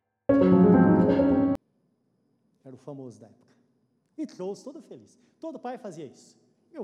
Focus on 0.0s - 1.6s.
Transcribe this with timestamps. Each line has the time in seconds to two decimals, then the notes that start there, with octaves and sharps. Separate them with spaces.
0.29 C#4
0.41 F#3
0.52 F3
0.63 G#3
0.74 C4
0.86 D#4
1.08 C#4
1.19 C#4
1.31 C4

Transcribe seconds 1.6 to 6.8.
Era o famoso da época. E trouxe todo feliz. Todo pai fazia isso. Meu